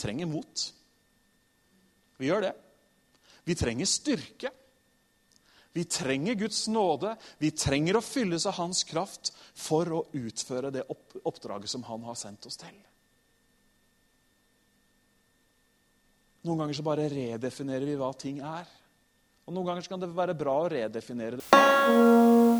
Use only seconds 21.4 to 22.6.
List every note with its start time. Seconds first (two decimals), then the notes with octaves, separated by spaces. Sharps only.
21.53 C#4
21.86 A#3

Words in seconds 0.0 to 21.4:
trenger mot. Vi gjør det. Vi trenger styrke. Vi trenger Guds nåde. Vi trenger å fylles av Hans kraft for å utføre det oppdraget som Han har sendt oss til. Noen ganger så bare redefinerer vi hva ting er. Og Noen ganger så kan det være bra å redefinere,